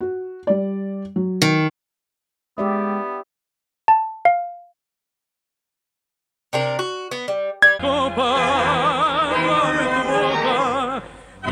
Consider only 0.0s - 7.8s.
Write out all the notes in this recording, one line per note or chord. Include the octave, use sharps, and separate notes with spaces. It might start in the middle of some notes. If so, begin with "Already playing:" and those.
F#4
G3 D5
F#3
D#3
G#3 B3 G4 D5 E5
A5
F5
C3 D4 A#4
F#4
B3
G3
G3 G#6